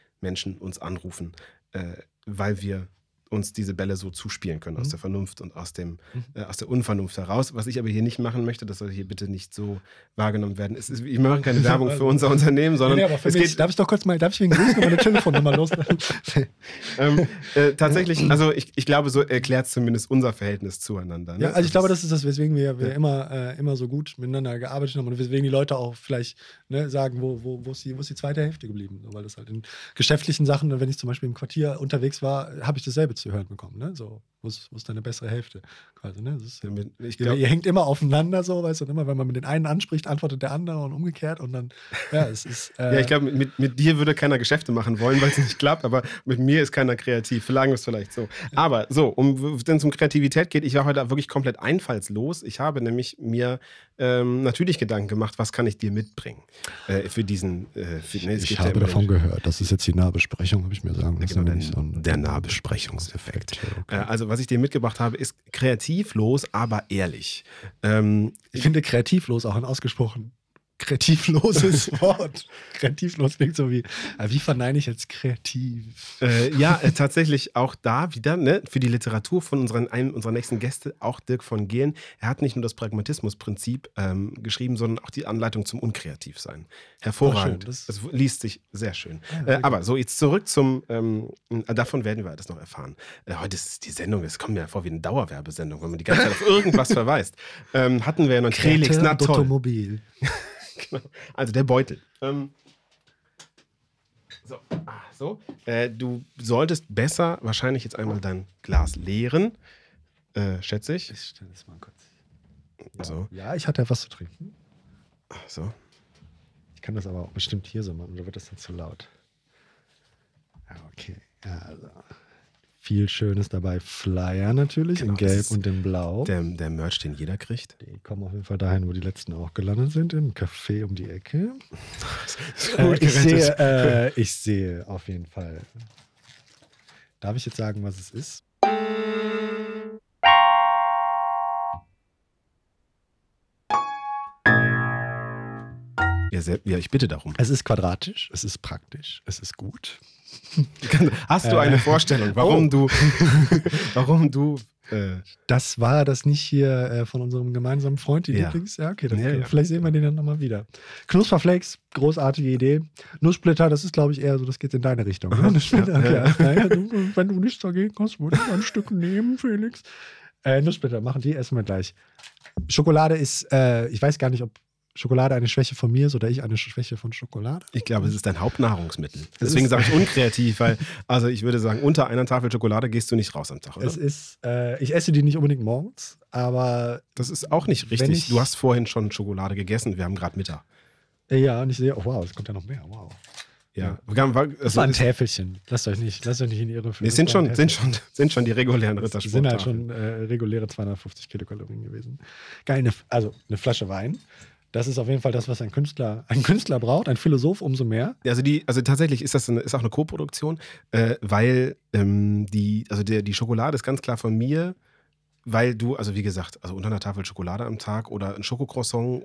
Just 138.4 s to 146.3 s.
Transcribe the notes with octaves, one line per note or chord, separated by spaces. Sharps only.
G#3 A3 G5
F5 G5 A#5 C6 C#6
G#5 C#6
A1 B2 G#6 A6
F2 A#5 F6 A#6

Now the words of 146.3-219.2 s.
Ja, sehr, ja, ich bitte darum. Es ist quadratisch, es ist praktisch, es ist gut. Hast du eine äh, Vorstellung, warum oh. du, warum du äh, das war das nicht hier äh, von unserem gemeinsamen Freund, die ja. Lieblings? Ja, okay, dann, ja, ja. vielleicht sehen wir den dann nochmal wieder. Knusperflakes, großartige Idee. Nusssplitter, das ist, glaube ich, eher so, das geht in deine Richtung. Ne? Nusssplitter, naja, du, wenn du nichts dagegen hast, würde ich ein Stück nehmen, Felix. Äh, Nusssplitter, machen die essen wir gleich. Schokolade ist, äh, ich weiß gar nicht, ob Schokolade eine Schwäche von mir ist oder ich eine Schwäche von Schokolade? Ich glaube, es ist dein Hauptnahrungsmittel. Deswegen sage ich unkreativ, weil, also ich würde sagen, unter einer Tafel Schokolade gehst du nicht raus am Tag, oder? Es ist, äh, ich esse die nicht unbedingt morgens, aber. Das ist auch nicht richtig. Du hast vorhin schon Schokolade gegessen, wir haben gerade Mittag. Ja, und ich sehe, oh wow, es kommt ja noch mehr, wow. Ja. ja. Das war ein Täfelchen. Lasst euch nicht, lasst euch nicht in Irre führen. Nee, sind, schon, sind, schon, sind schon die regulären Rittersport. sind halt schon äh, reguläre 250 Kilokalorien gewesen. Geil, eine, also eine Flasche Wein. Das ist auf jeden Fall das, was ein Künstler, ein Künstler braucht, ein Philosoph umso mehr. Also die, also tatsächlich ist das eine, ist auch eine Co-Produktion, äh, weil ähm, die, also der, die Schokolade ist ganz klar von mir, weil du, also wie gesagt, also unter einer Tafel Schokolade am Tag oder ein Schokocroissant